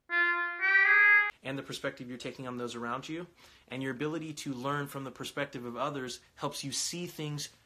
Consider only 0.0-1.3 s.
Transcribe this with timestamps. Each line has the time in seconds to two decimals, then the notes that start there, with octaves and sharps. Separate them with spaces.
0.11 F4
0.61 G4
0.86 G#4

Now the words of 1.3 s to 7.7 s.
and the perspective you're taking on those around you. And your ability to learn from the perspective of others helps you see things